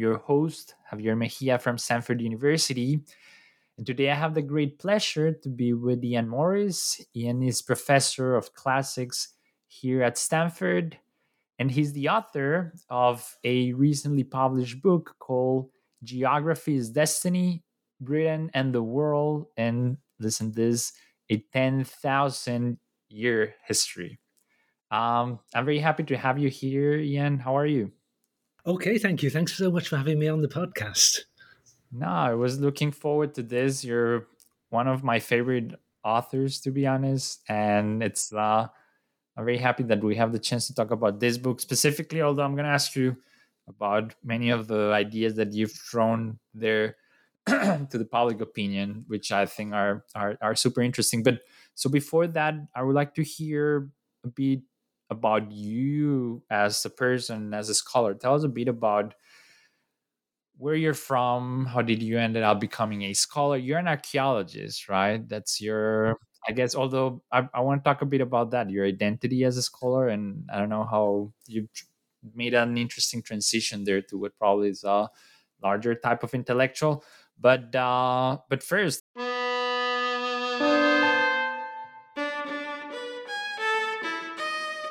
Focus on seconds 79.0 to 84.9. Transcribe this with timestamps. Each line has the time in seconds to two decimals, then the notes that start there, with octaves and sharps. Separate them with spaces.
79.18 B3 B5
80.60 D4 C5 D#6
81.03 A5
82.16 D4
82.47 D4
82.92 B4
83.27 G#5
83.60 A4
84.04 E4
84.37 D#5